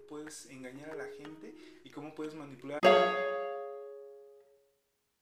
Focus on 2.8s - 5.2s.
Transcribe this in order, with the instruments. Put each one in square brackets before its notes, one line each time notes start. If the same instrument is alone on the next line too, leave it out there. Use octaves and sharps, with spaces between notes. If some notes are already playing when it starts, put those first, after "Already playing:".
[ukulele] G#4 C#5 F5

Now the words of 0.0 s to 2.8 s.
puedes engañar a la gente y cómo puedes manipular